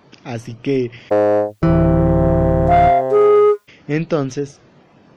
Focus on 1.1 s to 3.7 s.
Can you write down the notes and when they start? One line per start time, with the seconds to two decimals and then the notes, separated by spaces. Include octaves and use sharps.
1.11 G#2
1.63 D1 C3 E3
2.68 F5
3.11 G#4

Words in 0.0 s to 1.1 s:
Así que